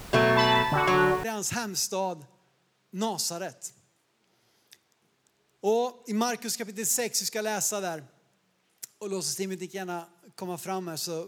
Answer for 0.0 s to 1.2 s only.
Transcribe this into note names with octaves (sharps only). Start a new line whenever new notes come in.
B2 F#3 A3
A5 B5
D3 F#4
F#3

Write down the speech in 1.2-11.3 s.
i hans hemstad Nasaret. Och i Markus kapitel 6, vi ska läsa där. Och lovsångsteamet gick gärna komma fram här så